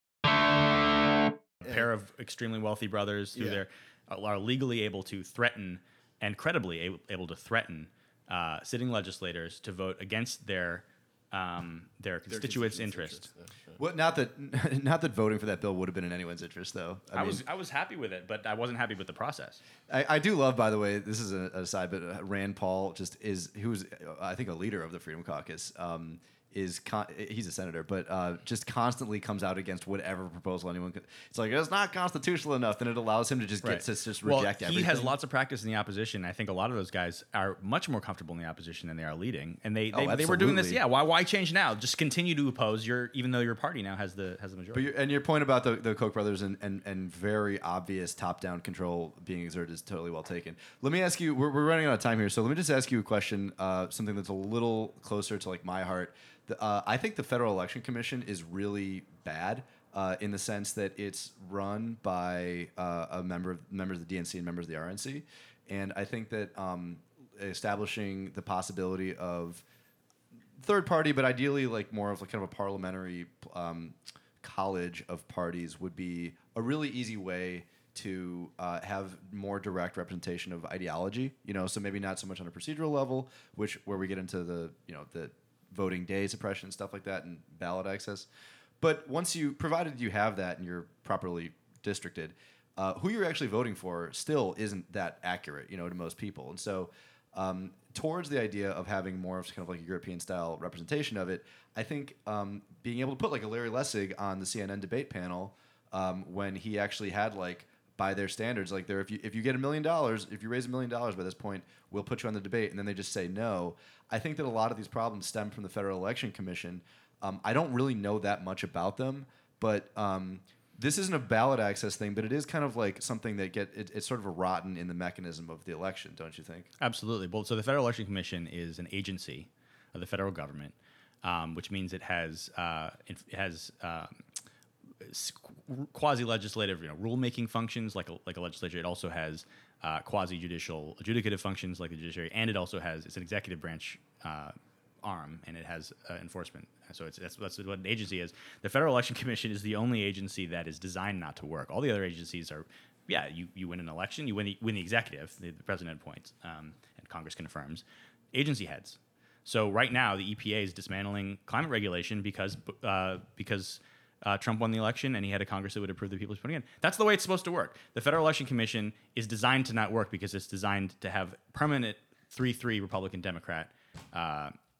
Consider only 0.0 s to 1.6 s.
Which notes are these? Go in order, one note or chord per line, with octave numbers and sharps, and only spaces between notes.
D3 A3